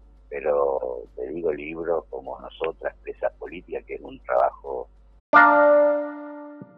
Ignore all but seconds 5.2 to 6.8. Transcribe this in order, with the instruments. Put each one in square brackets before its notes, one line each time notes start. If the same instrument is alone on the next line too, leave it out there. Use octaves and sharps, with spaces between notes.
[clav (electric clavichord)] D4 D5 F5 A#5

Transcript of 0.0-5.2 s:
pero te digo libros como Nosotras, Presas Políticas, que es un trabajo